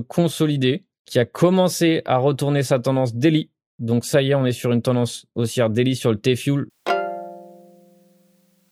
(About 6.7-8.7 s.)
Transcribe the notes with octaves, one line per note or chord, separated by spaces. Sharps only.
F3 G3 F5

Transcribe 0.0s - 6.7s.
consolider, qui a commencé à retourner sa tendance daily. Donc ça y est, on est sur une tendance haussière daily sur le T-Fuel.